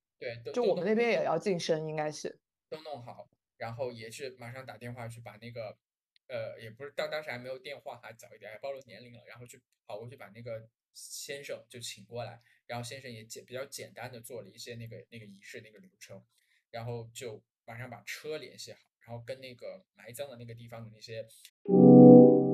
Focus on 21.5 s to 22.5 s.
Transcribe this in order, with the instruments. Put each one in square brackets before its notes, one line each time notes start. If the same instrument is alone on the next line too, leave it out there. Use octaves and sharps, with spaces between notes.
[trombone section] C#3 F#3 B3 D#4 G4